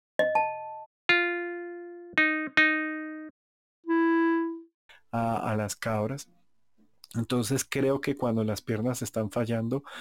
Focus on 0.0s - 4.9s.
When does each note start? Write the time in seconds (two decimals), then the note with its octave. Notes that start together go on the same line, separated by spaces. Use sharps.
0.19 D#5
0.35 A5
1.09 F4
2.18 D#4
2.57 D#4
3.86 E4